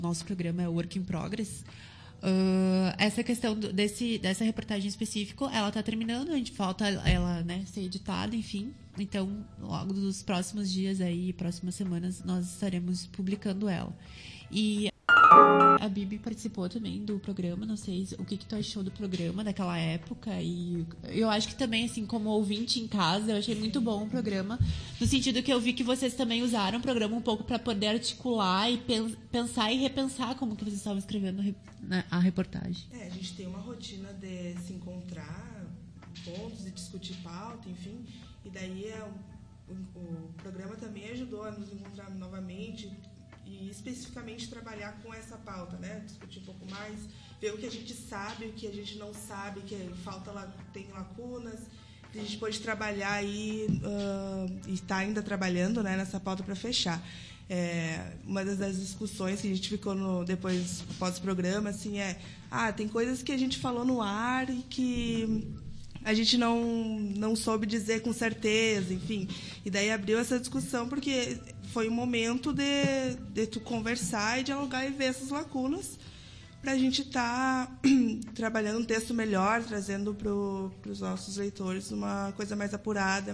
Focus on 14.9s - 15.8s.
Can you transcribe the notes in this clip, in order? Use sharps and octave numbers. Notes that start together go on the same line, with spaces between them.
F6
E6
D#6
F3 G#3 C#4 D6
E6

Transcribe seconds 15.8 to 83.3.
a Bibi participou também do programa, não sei o que, que tu achou do programa daquela época. E eu acho que também, assim, como ouvinte em casa, eu achei muito bom o programa, no sentido que eu vi que vocês também usaram o programa um pouco para poder articular e pensar e repensar como que vocês estavam escrevendo a reportagem. É, a gente tem uma rotina de se encontrar pontos e discutir pauta, enfim, e daí é, o, o programa também ajudou a nos encontrar novamente, e especificamente trabalhar com essa pauta, né? Discutir um pouco mais, ver o que a gente sabe, o que a gente não sabe, que falta tem lacunas. A gente pode trabalhar aí uh, e está ainda trabalhando né, nessa pauta para fechar. É, uma das, das, discussões que a gente ficou no, depois pós-programa assim é ah tem coisas que a gente falou no ar e que a gente não não soube dizer com certeza enfim e daí abriu essa discussão porque foi o momento de, de tu conversar e dialogar e ver essas lacunas para a gente estar tá trabalhando um texto melhor, trazendo para os nossos leitores uma coisa mais apurada,